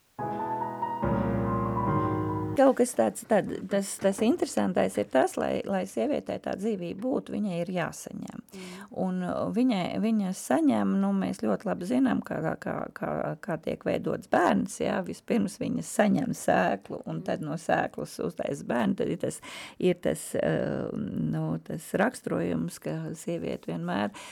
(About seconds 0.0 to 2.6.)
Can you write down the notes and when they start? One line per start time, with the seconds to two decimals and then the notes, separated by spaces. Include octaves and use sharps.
0.19 B2 G#3 B3 E4 G#5
0.39 A5
0.61 A#5
0.82 A#5
1.02 C2 A#2 F3 G#3 C#4 B5
1.45 C6
1.65 C#6
1.76 B5
1.86 G#2 D#3 F#3 C6
2.29 B5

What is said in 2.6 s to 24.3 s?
kaut kas tāds, tād, tas, tas interesantais ir tas, lai, lai sievietē tā dzīvība būtu, viņai ir jāsaņem. Mm. Un viņai, viņa saņem, nu, mēs ļoti labi zinām, kā, kā, kā, kā tiek veidots bērns, jā, vispirms viņa saņem sēklu, un tad no sēklas uztais bērnu, tad ir tas, ir tas, nu, tas raksturojums, ka sieviete vienmēr,